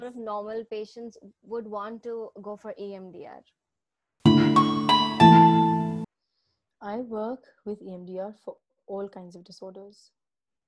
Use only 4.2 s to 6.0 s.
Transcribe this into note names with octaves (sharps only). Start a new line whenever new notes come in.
D3 A3 E4 B5
C#6
B5
E3 A3 E4 A5